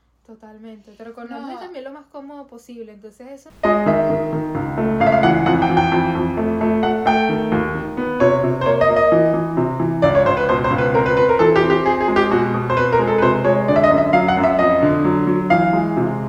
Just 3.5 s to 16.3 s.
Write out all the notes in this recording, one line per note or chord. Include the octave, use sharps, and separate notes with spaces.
G#3 D#5
D#3 E5
D#3
D#3
C#2
A3
C#2 F5
E5
F5
E3 F#5
F2 F#5
G5
E3
G5
F2
F2
A3
A3
A3 F#5
A3 G5
D#3
D#2
D#3
B3
C3 C#5
C3
C5
A#3 C#5
D#5
A#3
D#5
E3
E3
C3
E3
C#2 D5
C#5
C#2 C5
B4
B2 C5
C5
C#2
B4
C4 A#4
B4
C4 B4
A#4
E3 A4
G4
C4
G4
C4 G#4
G#4
G#3
G4
B2 F#4
B2
C5
C4 B4
A#4
G#3
A4
B4
C3 C5
G#3 C#5
D3 D5
E5
D#5
F#2
E5
F#3 F5
F#5
F#2
E5
F2 D#5
D3
F#3
F#3
E3 F5
G#3
C3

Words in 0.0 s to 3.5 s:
Totalmente, te recomendamos No. también lo más cómodo posible. Entonces eso